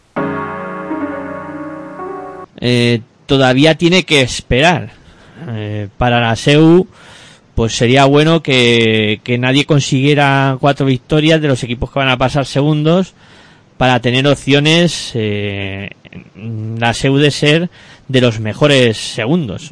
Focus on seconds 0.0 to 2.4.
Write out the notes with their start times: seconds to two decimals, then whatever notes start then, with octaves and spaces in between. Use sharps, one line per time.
0.16 F#2 D#3 G#3 C#4
0.90 D#4
1.01 D4
1.11 C#4
1.99 F#4
2.06 G4